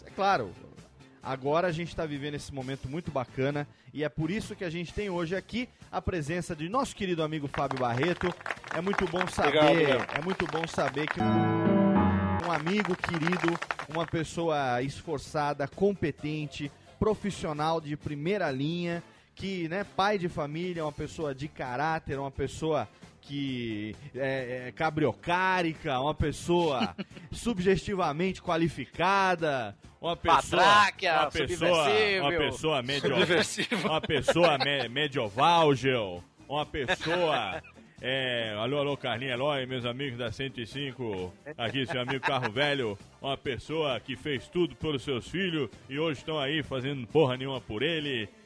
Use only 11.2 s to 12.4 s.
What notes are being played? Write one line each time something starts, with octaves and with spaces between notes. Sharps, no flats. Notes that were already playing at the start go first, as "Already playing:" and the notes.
Already playing: A2 G3 F#5
E3
G3
F#2